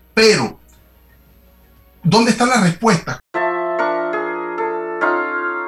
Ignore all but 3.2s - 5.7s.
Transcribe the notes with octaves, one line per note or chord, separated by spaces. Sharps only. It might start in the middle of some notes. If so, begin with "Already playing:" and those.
F3 E5 A5 C#6
D4 A#4 C#6
G#4
A4
C#4 D#4 F4 F5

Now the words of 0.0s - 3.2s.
Pero ¿Dónde están las respuestas?